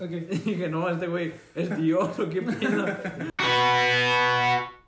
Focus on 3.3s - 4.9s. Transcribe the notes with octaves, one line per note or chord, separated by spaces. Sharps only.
F#4 B4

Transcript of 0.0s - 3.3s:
grandotas, ok. Y dije, no, este güey es Dios o qué pedo.